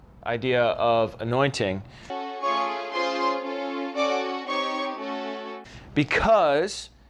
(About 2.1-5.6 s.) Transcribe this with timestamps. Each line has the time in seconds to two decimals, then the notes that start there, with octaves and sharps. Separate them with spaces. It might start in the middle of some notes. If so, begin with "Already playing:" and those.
Already playing: C#4 F#4 A4
2.42 A3 C#4 F4 G#4 C#5 C#6
2.94 C#4 F4 G#4 C5 C6
3.45 C#4 F4 A4
3.96 C#4 F#4 A4 D5 D6
4.47 C4 D#4 G4 C#5 C#6
4.98 A3 C#4 F#4 A4